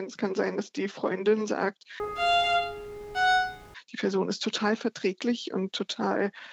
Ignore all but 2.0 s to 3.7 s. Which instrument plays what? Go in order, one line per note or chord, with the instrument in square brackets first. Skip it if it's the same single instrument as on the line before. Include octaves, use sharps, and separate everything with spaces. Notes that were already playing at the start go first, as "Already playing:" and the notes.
Already playing: [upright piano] G#4
[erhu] F5
F#5